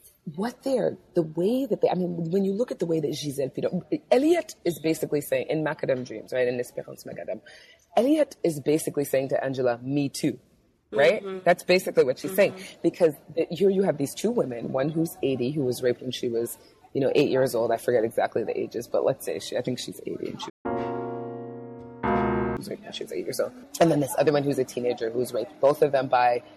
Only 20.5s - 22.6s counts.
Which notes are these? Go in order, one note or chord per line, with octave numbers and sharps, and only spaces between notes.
B2 A#3 C#4 F4
C#2 B2 A#3 F4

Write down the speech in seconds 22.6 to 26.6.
was raped when she was eight years old. And then this other one who's a teenager who was raped, both of them by,